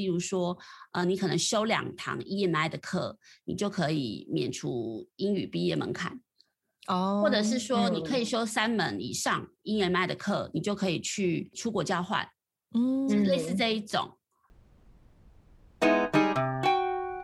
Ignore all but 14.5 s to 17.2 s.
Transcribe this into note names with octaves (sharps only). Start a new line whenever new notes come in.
G#3 B3 D#4 E4
G3 G#3 D#4 G#4
C3
F#4 G5